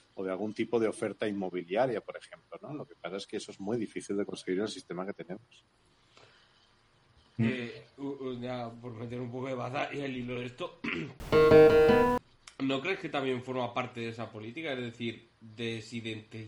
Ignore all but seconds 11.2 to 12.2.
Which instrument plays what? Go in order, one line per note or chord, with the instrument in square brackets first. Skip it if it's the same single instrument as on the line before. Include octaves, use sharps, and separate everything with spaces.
[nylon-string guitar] D#3
D#3
D#3
B3